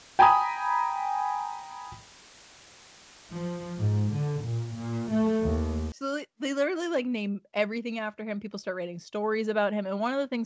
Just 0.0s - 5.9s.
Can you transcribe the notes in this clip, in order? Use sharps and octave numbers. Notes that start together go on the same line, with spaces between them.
G5 G#5 A#5 B5 D#6
F3
G#2
D3
A#2
A#2
A3
D#2